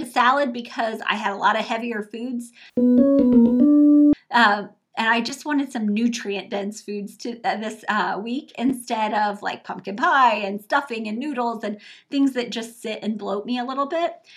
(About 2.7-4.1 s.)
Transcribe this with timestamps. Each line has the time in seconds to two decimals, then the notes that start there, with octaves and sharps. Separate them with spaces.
2.77 B3
2.98 C#4
3.19 B3
3.33 A#3
3.46 B3
3.60 D4